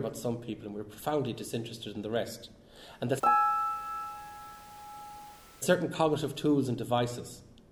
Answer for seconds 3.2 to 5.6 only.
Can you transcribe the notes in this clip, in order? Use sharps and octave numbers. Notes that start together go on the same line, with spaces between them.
G#5 E6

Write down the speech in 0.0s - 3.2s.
about some people and we're profoundly disinterested in the rest. And that